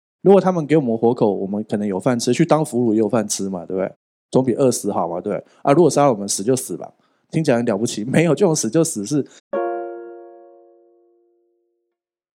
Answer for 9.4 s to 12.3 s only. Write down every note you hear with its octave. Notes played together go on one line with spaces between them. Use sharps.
F4 A#4 C#5